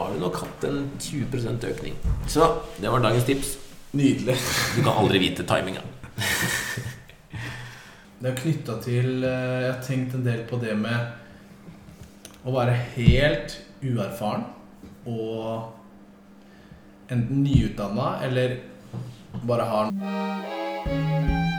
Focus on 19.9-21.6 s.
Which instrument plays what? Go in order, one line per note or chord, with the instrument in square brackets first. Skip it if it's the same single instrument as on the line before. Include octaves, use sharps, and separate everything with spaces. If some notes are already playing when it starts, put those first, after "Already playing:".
Already playing: [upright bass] G3
[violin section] G4 A#4 D#5 G5
E4 G#4 C#5
[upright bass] D#3 [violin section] C#4 G#4 C#5
[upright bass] E3 [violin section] G5